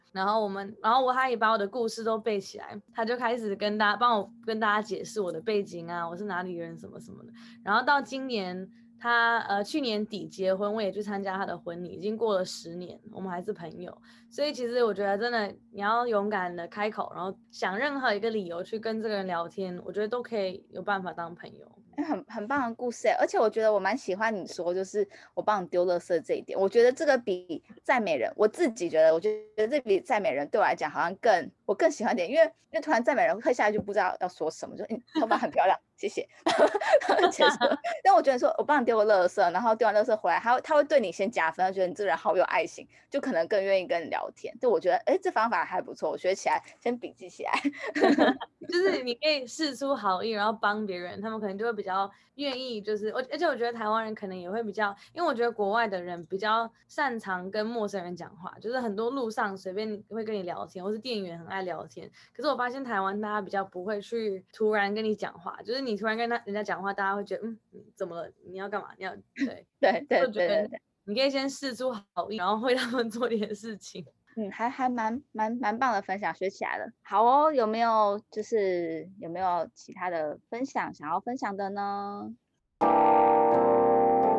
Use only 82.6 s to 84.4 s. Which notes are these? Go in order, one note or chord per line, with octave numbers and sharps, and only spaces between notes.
E3 A#3 D4 G4
A#2 G3 C4
F3 A3